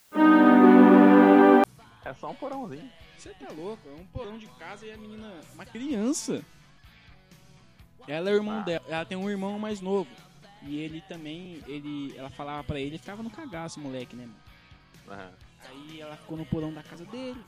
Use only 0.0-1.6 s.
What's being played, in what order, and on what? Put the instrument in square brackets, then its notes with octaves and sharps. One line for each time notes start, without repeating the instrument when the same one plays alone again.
[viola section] G3 B3 D4 D#4
F#4
G4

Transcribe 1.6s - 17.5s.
é só um porãozinho. Você tá louco? É um porão de casa e a menina. Uma criança. Ela é o irmão Ah. dela. Ela tem um irmão mais novo. E ele também. ele Ela falava pra ele e ficava no cagaço, moleque, né, mano? Aham. Aí ela ficou no porão da casa dele.